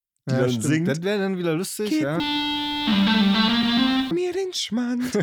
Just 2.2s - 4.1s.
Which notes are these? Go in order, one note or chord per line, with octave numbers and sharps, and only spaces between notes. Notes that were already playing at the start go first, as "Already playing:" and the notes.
Already playing: D4
A3
G3
A3
G3
A3
A#3
A#3
C4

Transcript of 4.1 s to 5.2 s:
mir den Schmand,